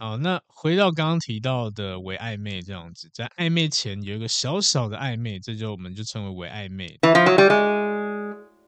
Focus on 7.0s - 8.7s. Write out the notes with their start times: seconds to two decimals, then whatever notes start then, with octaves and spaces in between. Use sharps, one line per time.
7.03 E3
7.15 F3
7.26 F#3
7.38 G3
7.50 G#3